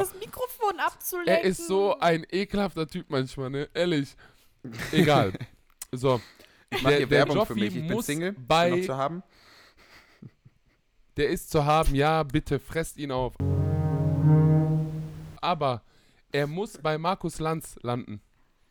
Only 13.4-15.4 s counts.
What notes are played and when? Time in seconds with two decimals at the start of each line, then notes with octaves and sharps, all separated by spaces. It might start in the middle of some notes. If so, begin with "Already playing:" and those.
Already playing: F#2 C#3
13.51 D#3
13.85 F#2 C#3
14.18 D#3